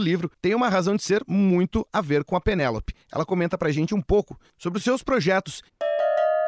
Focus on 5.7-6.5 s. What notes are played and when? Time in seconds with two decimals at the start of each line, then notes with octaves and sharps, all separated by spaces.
5.81 D5 E5
5.99 D#5 F5
6.17 D#5 F5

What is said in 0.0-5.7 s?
livro tem uma razão de ser muito a ver com a Penélope. Ela comenta pra gente um pouco sobre os seus projetos